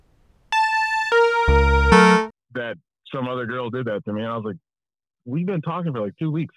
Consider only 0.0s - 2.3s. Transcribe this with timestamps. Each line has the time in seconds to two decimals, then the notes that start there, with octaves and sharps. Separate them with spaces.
0.52 A5
1.12 A#4
1.48 C#2
1.92 F#3 A3